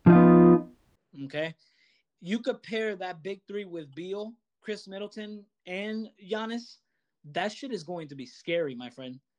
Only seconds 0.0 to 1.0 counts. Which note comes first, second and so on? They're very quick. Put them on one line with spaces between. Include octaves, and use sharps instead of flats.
F3 D#4 F4 B3